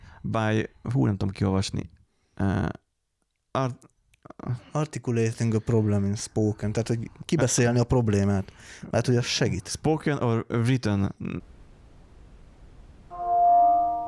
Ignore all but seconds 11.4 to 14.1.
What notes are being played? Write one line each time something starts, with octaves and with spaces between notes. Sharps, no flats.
F3
A#3
A#3
D4
D#4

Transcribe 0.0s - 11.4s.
by, hú, nem tudom kiolvasni. Uh, art, Articulating a problem in spoken, tehát hogy kibeszélni a problémát. Mert hogy az segít. spoken or written